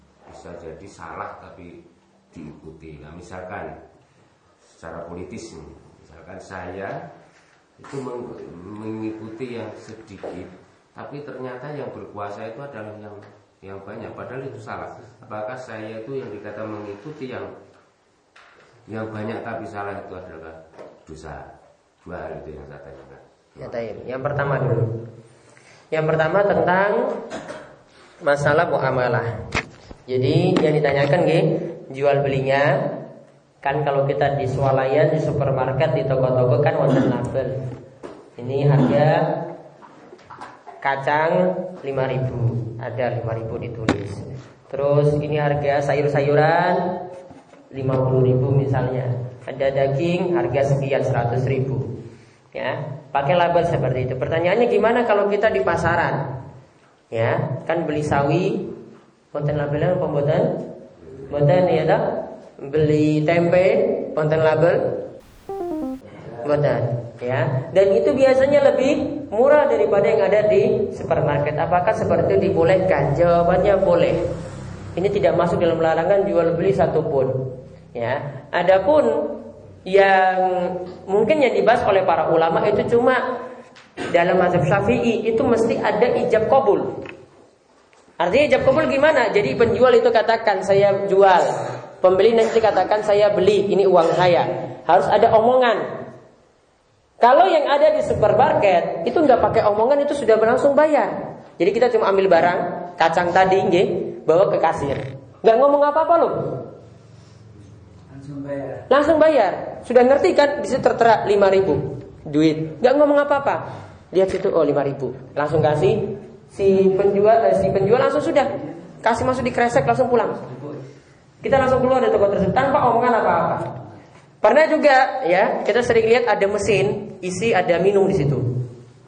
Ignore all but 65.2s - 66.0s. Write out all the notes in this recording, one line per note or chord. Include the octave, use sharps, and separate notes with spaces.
G4
F4
D#4
C4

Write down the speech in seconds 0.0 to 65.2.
bisa jadi salah tapi diikuti. Nah, misalkan secara politis misalkan saya itu mengikuti yang sedikit tapi ternyata yang berkuasa itu adalah yang yang banyak. Padahal itu salah. Apakah saya itu yang dikata mengikuti yang yang banyak tapi salah itu adalah dosa? Dua hal itu yang saya tanyakan. Ya taib. Yang pertama dulu. Yang pertama tentang masalah muamalah jadi yang ditanyakan gih, jual belinya kan kalau kita di swalayan di supermarket di toko-toko kan wonten label. Ini harga kacang 5000 ada 5000 ditulis. Terus ini harga sayur-sayuran 50000 misalnya. Ada daging harga sekian 100.000 ya pakai label seperti itu. Pertanyaannya gimana kalau kita di pasaran? Ya kan beli sawi konten labelnya pembuatan buatan ya tak beli tempe konten label?